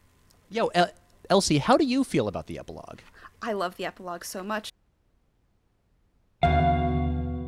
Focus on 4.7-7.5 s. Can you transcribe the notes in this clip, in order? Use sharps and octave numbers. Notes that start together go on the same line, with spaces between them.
D#2 B2 D3 E3 F5